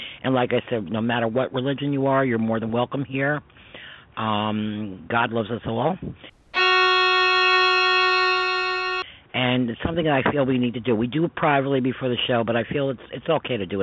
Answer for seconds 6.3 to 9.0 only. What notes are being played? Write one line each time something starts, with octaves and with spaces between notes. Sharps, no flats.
F#4 F6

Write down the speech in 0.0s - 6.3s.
And like I said, no matter what religion you are, you're more than welcome here. Um, God loves us all.